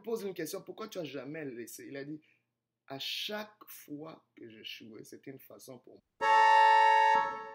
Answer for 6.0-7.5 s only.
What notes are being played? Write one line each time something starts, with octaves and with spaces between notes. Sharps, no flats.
A4 C#5 A#5